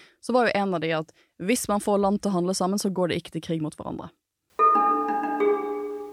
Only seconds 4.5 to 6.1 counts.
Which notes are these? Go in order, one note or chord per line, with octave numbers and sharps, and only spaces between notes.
A4
D4
D4
D4
G#4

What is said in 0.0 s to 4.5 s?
så var jo en av de at hvis man får land til å handle sammen, så går det ikke til krig mot hverandre.